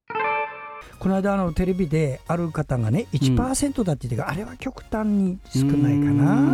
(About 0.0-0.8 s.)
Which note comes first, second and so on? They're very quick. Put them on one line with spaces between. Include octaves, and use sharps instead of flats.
A#4 A4 C5 D5